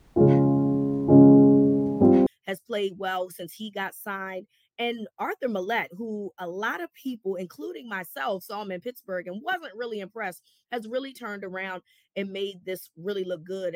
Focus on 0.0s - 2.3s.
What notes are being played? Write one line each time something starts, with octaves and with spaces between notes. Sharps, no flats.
C#3 G#3 C#4 F4
C#3 G#3 C#4 F4
G3 C4 F4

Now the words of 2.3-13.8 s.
has played well since he got signed. And Arthur Maulet, who a lot of people, including myself, saw him in Pittsburgh and wasn't really impressed, has really turned around and made this really look good.